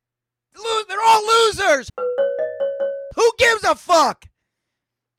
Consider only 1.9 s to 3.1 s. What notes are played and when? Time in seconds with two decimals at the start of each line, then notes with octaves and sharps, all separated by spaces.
1.98 B4
2.18 C#5
2.39 D#5
2.60 C#5
2.80 C#5